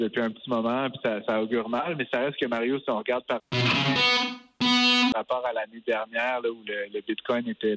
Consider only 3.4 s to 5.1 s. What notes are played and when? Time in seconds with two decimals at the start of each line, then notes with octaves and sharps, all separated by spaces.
3.53 B2
3.74 C#3
3.96 B3
4.62 B3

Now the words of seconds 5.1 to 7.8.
rapport à l'année dernière, là, où le, Bitcoin était